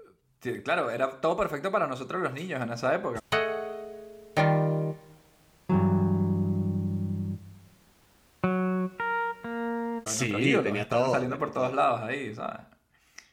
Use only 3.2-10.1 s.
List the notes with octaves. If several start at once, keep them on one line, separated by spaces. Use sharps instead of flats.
A3 G#4 D#5 F#5
D#3 G3 F4
G2 E3 F#3
F#3
A#4
A#3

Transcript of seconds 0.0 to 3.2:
Claro, era todo perfecto para nosotros los niños en esa época.